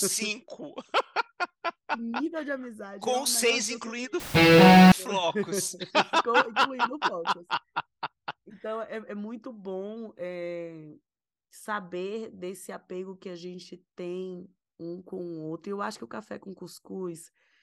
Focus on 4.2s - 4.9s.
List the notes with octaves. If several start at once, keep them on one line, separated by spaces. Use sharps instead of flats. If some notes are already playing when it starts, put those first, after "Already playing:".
E3
F#3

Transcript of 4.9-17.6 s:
flocos. Com- Incluindo poucos. Então, é, é muito bom é, saber desse apego que a gente tem um com o outro. E eu acho que o café com cuscuz